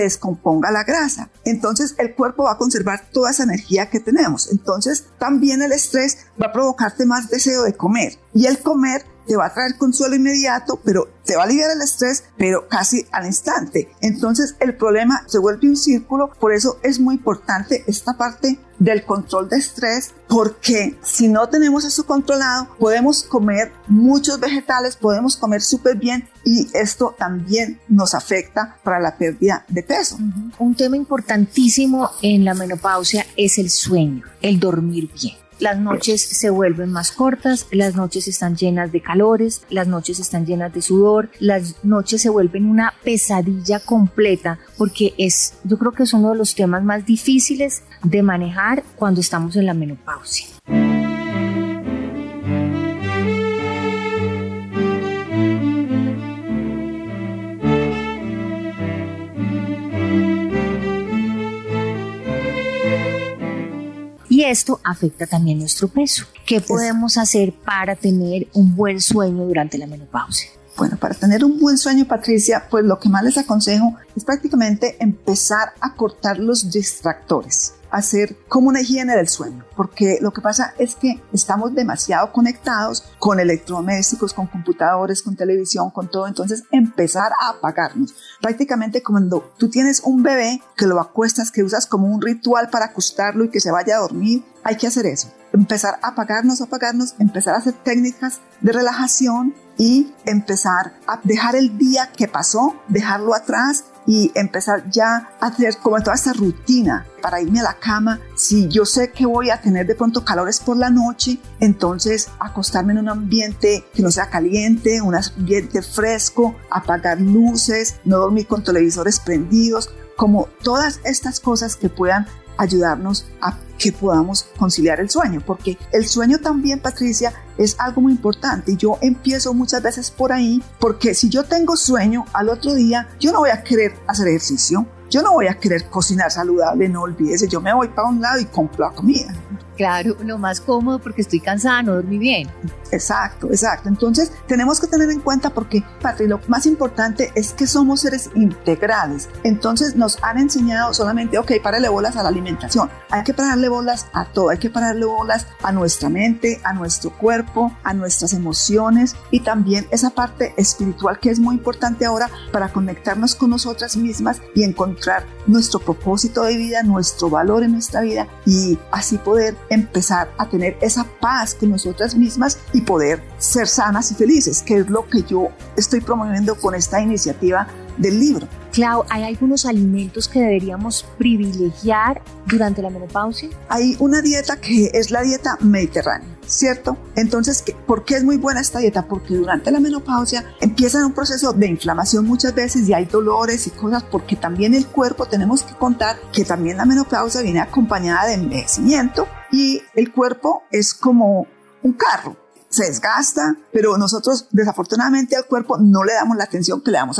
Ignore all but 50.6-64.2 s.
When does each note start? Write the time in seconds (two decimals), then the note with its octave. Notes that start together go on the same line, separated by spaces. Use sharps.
50.69 D2 D3 A3 E4
51.26 A2 G3
51.84 E2 C3 A3 C4
52.14 D4
52.42 G2 D3 G3 D4
52.71 E4
53.00 G2 G3 G4
53.28 A4
53.58 G2 D3 G3
54.16 G2 G3
54.73 G2 D3 A3 G4
55.02 G4
55.31 A2 A3 E4
55.60 D4
55.88 A2 A3 C4
56.18 D4
56.46 D2 C3 A3 E4
57.04 A2 G3
57.62 D2 D3 A3 A4
57.91 A4
58.20 A2 G3 E4
58.78 G2 E3 G3
59.35 A2 G3 D4
59.93 G2 G3 E4
60.50 D2 C3 G3 G4
60.80 G4
61.08 A2 A3 A4
61.37 A4
61.67 A2 E3 A3 A4
61.96 G4
62.24 D2 C3 A3 C5
62.82 A2 E3 A3
63.40 A2 E3 G3 C4
63.69 D4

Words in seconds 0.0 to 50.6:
descomponga la grasa. Entonces el cuerpo va a conservar toda esa energía que tenemos. Entonces también el estrés va a provocarte más deseo de comer y el comer te va a traer consuelo inmediato, pero te va a aliviar el estrés, pero casi al instante. Entonces el problema se vuelve un círculo, por eso es muy importante esta parte del control de estrés, porque si no tenemos eso controlado, podemos comer muchos vegetales, podemos comer súper bien y esto también nos afecta para la pérdida de peso. Un tema importantísimo en la menopausia es el sueño, el dormir bien. Las noches se vuelven más cortas, las noches están llenas de calores, las noches están llenas de sudor, las noches se vuelven una pesadilla completa porque es, yo creo que es uno de los temas más difíciles de manejar cuando estamos en la menopausia.